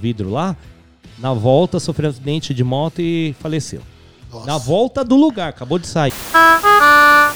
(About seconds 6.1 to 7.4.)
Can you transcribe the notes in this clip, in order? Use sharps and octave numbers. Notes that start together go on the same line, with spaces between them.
E4
G#4
D4